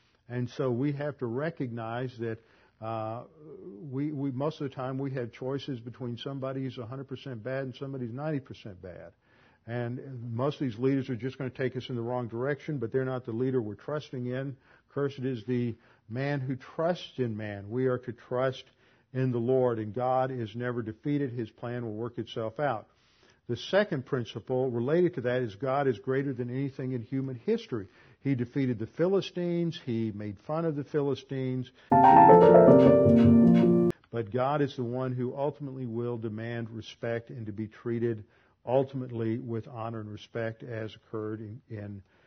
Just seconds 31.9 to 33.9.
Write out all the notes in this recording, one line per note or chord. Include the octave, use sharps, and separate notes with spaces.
C3 F5 A5
G5 A#5
E3
F5 A5
F3 A4 C5
A#4 D5
F3
C5 E5
C3 A#4 D5
C3 A#4 D5
A#2
A#2
F3
F3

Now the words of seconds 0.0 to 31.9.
And so we have to recognize that uh, we, we most of the time we have choices between somebody who's 100% bad and somebody who's 90% bad. And most of these leaders are just going to take us in the wrong direction, but they're not the leader we're trusting in. Cursed is the man who trusts in man. We are to trust in the Lord, and God is never defeated. His plan will work itself out. The second principle related to that is God is greater than anything in human history. He defeated the Philistines, He made fun of the Philistines,